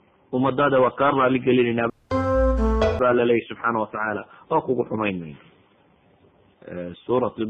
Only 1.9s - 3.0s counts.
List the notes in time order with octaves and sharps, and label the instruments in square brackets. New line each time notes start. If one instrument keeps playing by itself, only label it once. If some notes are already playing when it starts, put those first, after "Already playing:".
[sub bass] F#2 [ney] C4 [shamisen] C5
[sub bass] A#1
[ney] A3
[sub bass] F2 [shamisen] A4 B4 E5